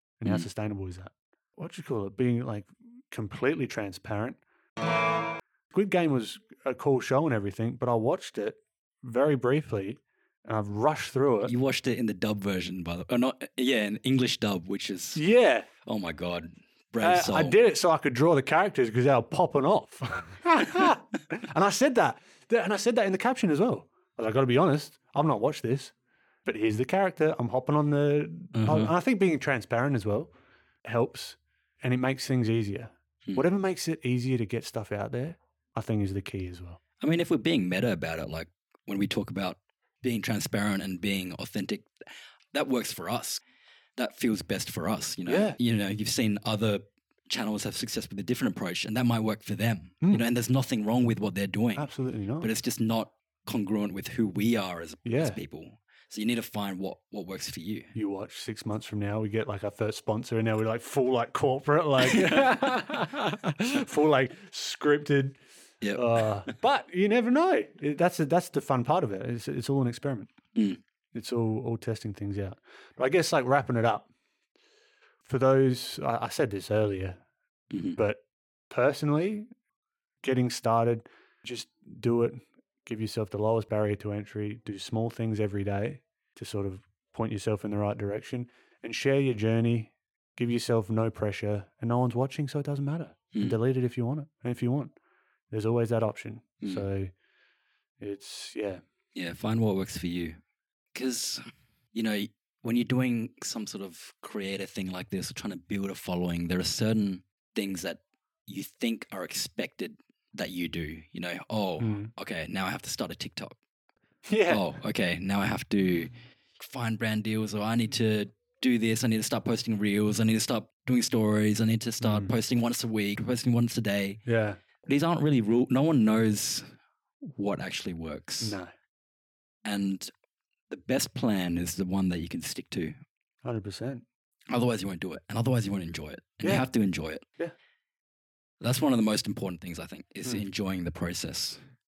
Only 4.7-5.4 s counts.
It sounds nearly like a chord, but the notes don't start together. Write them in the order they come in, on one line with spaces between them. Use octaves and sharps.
A2 E3 A#3